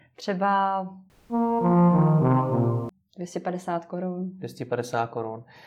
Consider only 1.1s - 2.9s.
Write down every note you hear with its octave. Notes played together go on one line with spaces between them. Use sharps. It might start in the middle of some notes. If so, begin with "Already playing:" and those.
A#3
F3
D#3
C3
A#2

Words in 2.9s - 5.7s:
250 korun. 250 korun.